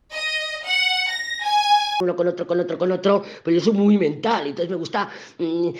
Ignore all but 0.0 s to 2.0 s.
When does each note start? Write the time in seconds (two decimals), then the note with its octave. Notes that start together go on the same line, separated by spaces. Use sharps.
0.13 D#5
0.65 F#5
1.08 A#6
1.43 G#5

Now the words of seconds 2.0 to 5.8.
uno, con otro, con otro, con otro, pues yo soy muy mental, entonces me gusta mm,